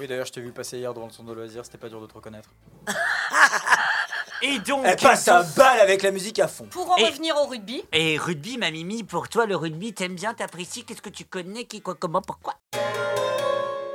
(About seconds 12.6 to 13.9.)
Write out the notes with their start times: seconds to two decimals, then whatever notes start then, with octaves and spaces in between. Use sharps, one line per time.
12.73 A#2 F3 G#3 G#4
12.94 A#4
13.16 C5
13.38 C#5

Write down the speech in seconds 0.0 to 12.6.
Oui, d'ailleurs, je t'ai vu passer hier devant le centre de loisirs. C'était pas dur de te reconnaître. Et donc. Elle passe à balle avec la musique à fond. Pour en Et- revenir au rugby, Et rugby, ma Mimi, pour toi, le rugby, t'aimes bien, t'apprécies Qu'est-ce que tu connais Qui, quoi, comment, pourquoi?